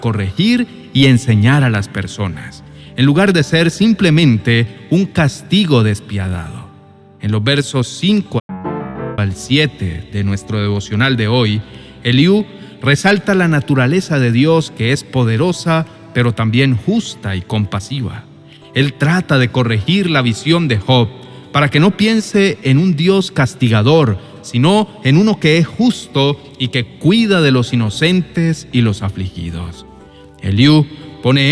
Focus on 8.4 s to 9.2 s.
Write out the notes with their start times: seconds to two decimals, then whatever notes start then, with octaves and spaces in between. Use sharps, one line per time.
8.49 F#2
8.64 D3 F3 A3
8.80 C2
8.95 C3 E3 A3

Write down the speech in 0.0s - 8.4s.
corregir y enseñar a las personas. en lugar de ser simplemente un castigo despiadado. En los versos 5